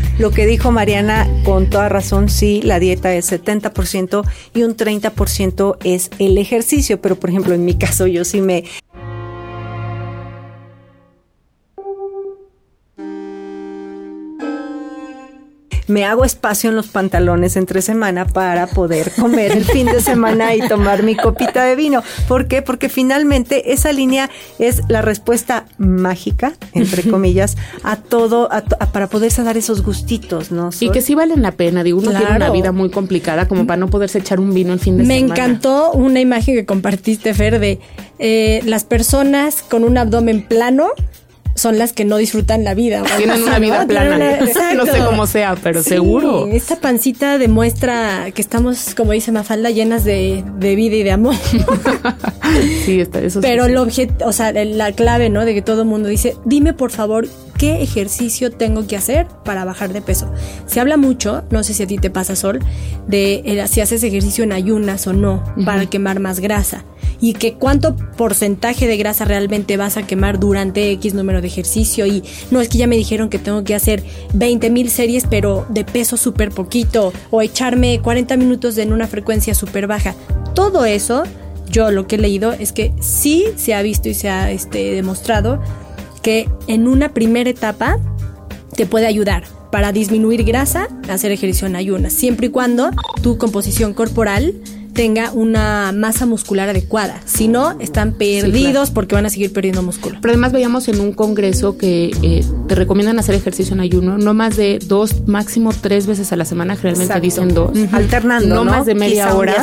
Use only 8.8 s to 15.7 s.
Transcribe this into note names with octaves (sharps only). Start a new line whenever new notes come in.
A#1 A2 F3 C#4 F4
G4
G3 D#4
C4 D4 A#4 C#5